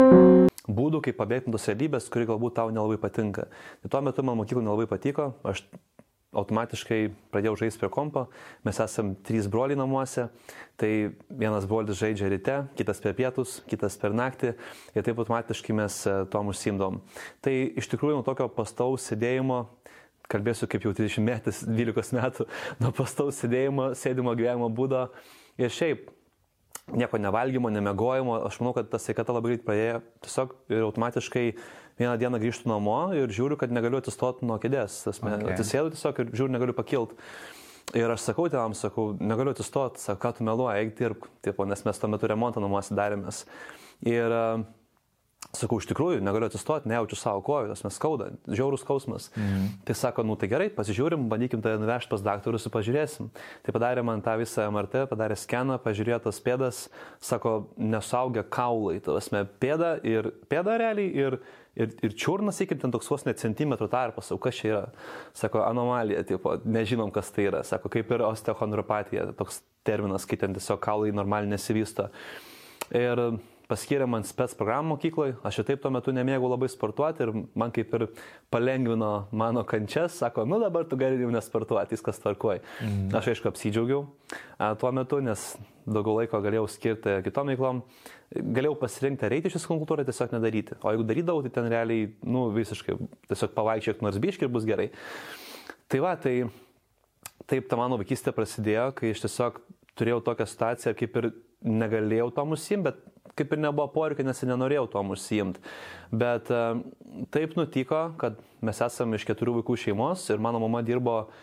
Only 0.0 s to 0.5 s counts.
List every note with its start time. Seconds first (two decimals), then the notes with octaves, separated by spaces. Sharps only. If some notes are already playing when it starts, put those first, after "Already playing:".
Already playing: C4
0.11 F#3